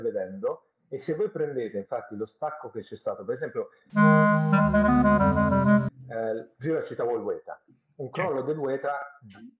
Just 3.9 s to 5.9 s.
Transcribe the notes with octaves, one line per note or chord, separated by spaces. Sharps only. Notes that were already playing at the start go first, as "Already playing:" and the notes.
D#3 G#3
D#3
G3
D2 G#3
G#3
G#3
D3 B3
G#3
F2 G3
G#3
C3 G3
G#3